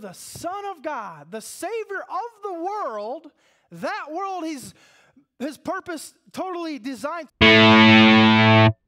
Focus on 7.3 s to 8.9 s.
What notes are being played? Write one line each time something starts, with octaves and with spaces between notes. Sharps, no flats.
A2 A3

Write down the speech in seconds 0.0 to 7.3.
the Son of God, the Savior of the world. That world he's his purpose totally designed